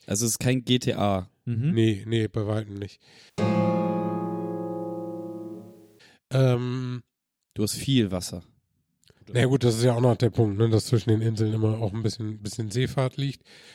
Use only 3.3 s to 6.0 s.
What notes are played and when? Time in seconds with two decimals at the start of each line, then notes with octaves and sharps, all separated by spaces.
3.38 A2 F3 F#3 G#3 G#4